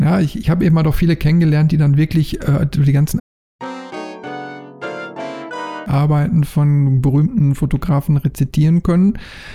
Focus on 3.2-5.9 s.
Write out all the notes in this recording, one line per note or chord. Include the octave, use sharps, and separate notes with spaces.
F#3 B3 C4 D4 A#5
F#3 A3 D#4 C#5 G5
C#3 B3 D4 F#5
A#2 D3 F#3 E4 A4 C5 D5 F5
C#3 A#3 C4 E4 E5 F5 A5
G3 A#3 D#4 B4 B5 F#6